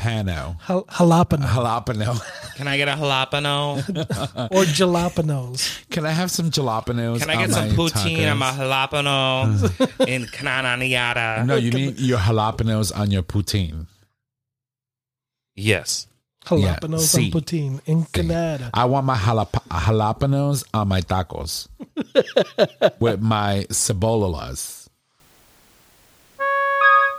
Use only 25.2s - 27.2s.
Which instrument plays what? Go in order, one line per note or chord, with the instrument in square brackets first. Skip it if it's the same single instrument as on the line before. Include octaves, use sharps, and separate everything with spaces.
[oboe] C#5
[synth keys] D#6 G#6